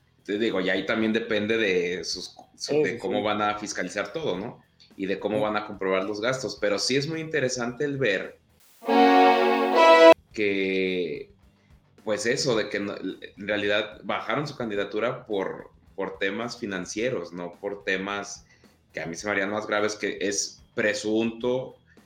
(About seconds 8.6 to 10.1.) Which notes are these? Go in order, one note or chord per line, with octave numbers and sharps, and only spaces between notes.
A#3 C#4 F#4
E4 B4 E5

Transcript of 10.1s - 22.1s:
que, pues eso, de que en realidad bajaron su candidatura por, por temas financieros, no por temas que a mí se me harían más graves, que es presunto